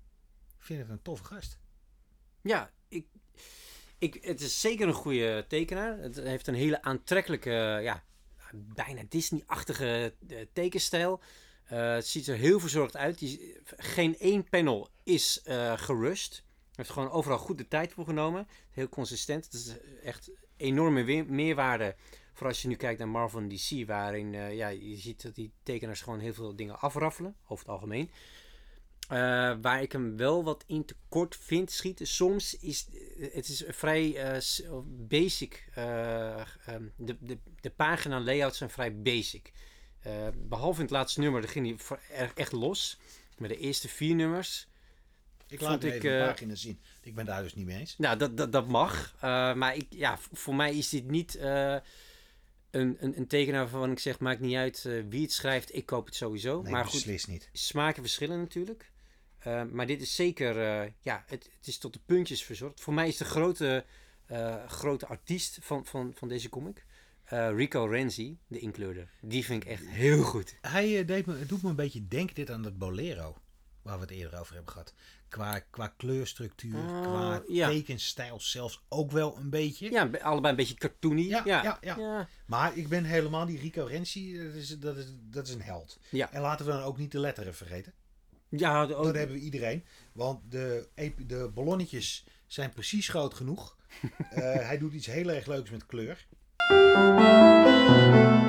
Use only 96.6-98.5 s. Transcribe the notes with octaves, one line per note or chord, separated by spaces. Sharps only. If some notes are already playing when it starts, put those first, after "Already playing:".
Already playing: F5
G4
G3
A3 E5
E4
C4 B4
B2
A3 A4